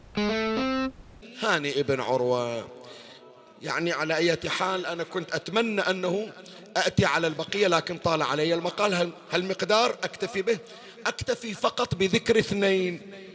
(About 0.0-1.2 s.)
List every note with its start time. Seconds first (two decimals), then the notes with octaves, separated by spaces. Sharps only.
0.17 G#3
0.29 A3
0.57 C4